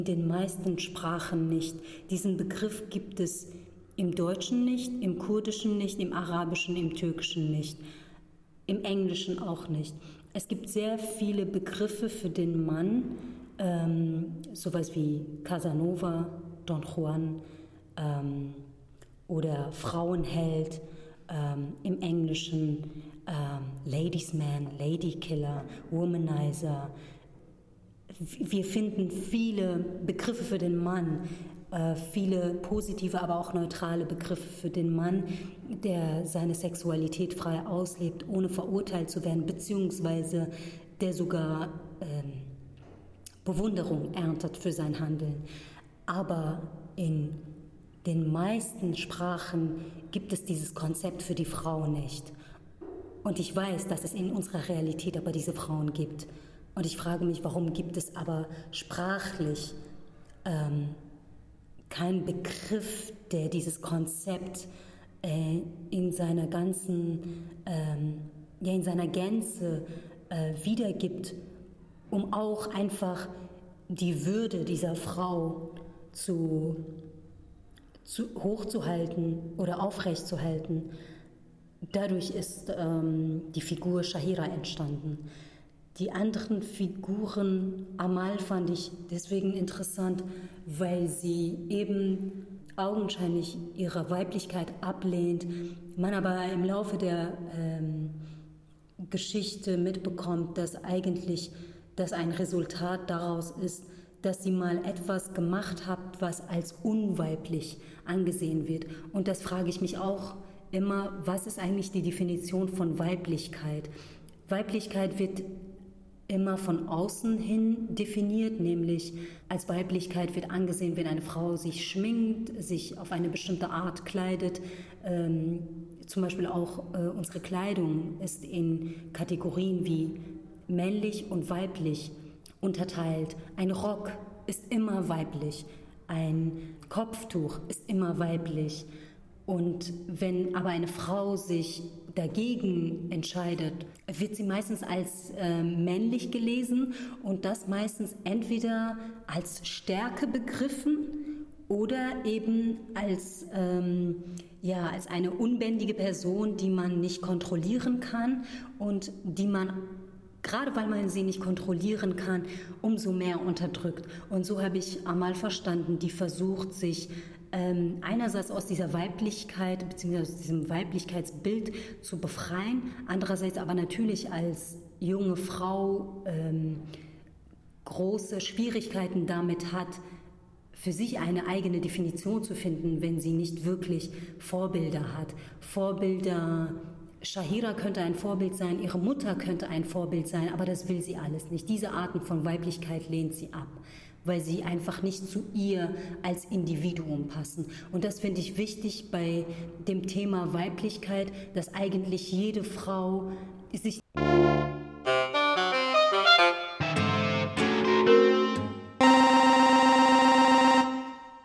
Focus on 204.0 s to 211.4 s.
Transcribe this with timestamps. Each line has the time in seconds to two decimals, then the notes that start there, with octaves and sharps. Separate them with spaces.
204.17 D2 F4
205.06 C3
205.34 D4
205.56 F#3
205.72 C4
205.94 D#5
206.12 G3
206.26 F5
206.39 F3
206.81 D#3 E5
206.96 E2 G#2 D3 C5 E5
207.57 D3 F#3 A3 C#4 D4
207.85 F#4 A#4 C5
208.07 C4 A#4
208.56 G#2
209.01 C4 A#5